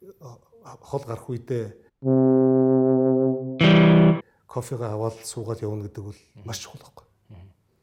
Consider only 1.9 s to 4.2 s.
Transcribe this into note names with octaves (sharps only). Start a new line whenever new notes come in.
C3
E3 G3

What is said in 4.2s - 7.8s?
кофегаа аваад суугаад явна гэдэг бол маш чухал байхгүй.